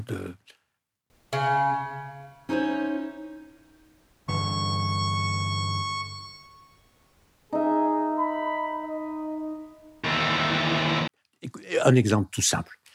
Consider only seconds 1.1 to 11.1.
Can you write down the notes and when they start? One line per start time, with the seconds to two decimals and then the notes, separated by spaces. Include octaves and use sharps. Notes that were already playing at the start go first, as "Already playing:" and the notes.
1.33 C#3
2.49 C#4 D#4 E4 A4 C5 C#5
4.28 G2 D3 E3 C#6
7.53 D#4 G#4 E5
8.19 B5
8.84 D#5
10.04 D#2 E3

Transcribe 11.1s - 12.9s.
Un exemple tout simple.